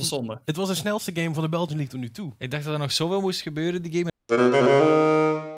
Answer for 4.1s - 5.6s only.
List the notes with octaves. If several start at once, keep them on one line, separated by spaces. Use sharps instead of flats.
A#2
B2
C#3
B2
C#3
D#3